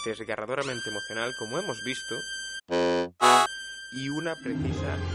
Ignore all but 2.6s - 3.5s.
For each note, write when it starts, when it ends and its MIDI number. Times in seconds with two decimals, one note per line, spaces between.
2.71 3.02 41
3.22 3.36 47
3.22 3.44 66
3.22 3.44 68
3.22 3.44 76